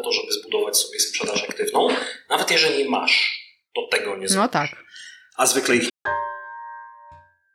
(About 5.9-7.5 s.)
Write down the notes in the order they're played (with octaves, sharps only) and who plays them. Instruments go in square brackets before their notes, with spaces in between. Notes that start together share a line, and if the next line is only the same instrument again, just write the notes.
[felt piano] D5 A#5 C6 G6 G#6